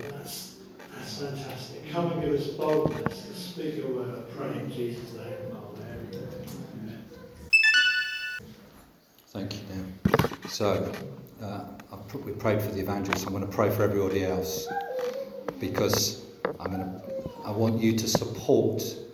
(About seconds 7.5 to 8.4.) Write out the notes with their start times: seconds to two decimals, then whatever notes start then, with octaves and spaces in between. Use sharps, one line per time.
7.53 E7
7.63 A6
7.74 F#6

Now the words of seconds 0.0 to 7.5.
That's that's fantastic. Come and give us boldness to speak your word. I pray in Jesus' name. Amen.